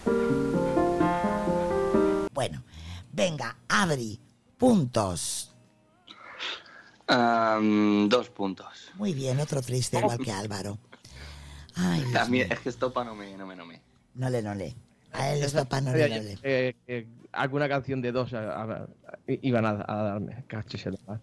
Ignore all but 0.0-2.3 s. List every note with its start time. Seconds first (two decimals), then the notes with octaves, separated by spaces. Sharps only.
0.06 G3 A#3
0.30 C#3
0.54 F3
0.77 F4
1.00 F3 F4
1.23 G#3
1.47 F3
1.70 G4
1.94 G3 D#4